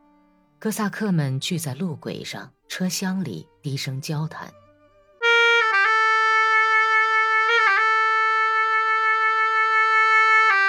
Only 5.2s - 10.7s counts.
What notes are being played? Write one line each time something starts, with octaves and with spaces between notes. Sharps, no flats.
A#4
A4
G4
A4
A#4
A4
G4
A4
G4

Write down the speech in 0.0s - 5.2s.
哥萨克们聚在路轨上、车厢里低声交谈。